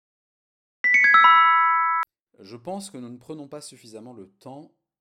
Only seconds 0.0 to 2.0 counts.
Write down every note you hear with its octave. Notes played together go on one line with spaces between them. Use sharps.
B6
C#7
G#6
E6
B5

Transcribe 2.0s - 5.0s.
Je pense que nous ne prenons pas suffisamment le temps